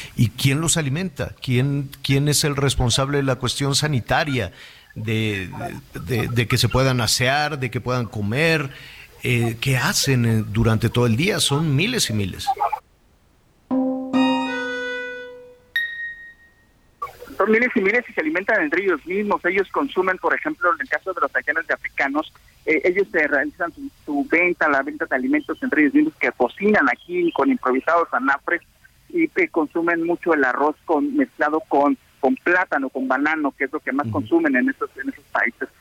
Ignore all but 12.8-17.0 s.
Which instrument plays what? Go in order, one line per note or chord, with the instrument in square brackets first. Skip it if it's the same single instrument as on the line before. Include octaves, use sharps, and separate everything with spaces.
[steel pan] C4
[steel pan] C4 [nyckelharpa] A#5 D#6
[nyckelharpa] B4
[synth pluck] A#6